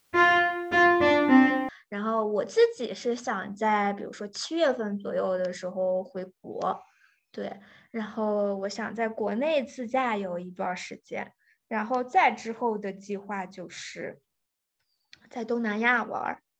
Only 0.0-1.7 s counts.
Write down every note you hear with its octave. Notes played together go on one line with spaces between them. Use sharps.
F4
F4
D4
C4